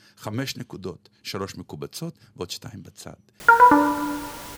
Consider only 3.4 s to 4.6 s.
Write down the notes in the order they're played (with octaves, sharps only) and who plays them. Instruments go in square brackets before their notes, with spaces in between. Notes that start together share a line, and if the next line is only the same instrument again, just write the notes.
[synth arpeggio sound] A#4
B4
D4